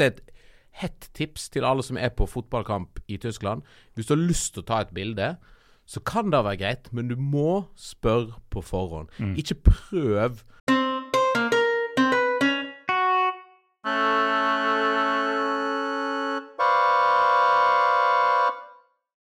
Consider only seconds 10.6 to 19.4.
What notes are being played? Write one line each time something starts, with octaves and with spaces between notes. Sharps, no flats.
C4
C5
A#3
A#4
C4
B4
C#4
F#4
A3 C#4 A4 F#6
B4 C5 D5 F5 C#6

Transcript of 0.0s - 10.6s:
er et hett tips til alle som er på fotballkamp i Tyskland. Hvis du har lyst til å ta et bilde, så kan det være greit, men du må spørre på forhånd. Ikke prøv